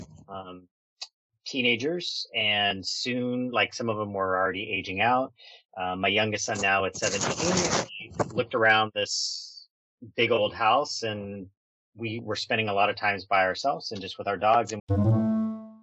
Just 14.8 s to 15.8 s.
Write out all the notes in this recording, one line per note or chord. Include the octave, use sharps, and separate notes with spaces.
G2
G#3
A2
A3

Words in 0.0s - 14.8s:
um, teenagers, and soon, like some of them were already aging out. Uh, my youngest son now at 17, looked around this big old house and we were spending a lot of times by ourselves and just with our dogs and